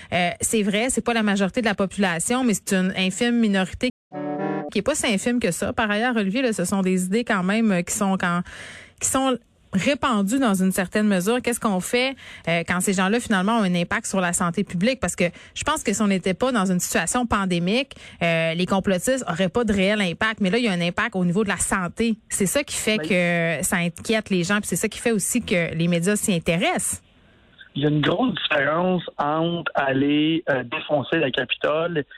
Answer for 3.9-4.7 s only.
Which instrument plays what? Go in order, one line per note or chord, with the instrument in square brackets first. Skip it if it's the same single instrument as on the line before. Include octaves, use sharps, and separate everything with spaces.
[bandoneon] D3 F#3 [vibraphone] D4 A4 D5 F#5
[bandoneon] D#3 G3